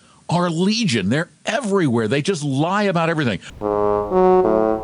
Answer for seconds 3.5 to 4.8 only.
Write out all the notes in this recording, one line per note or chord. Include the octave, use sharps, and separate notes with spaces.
G#2
F#3
A2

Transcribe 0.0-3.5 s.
are legion. They're everywhere. They just lie about everything.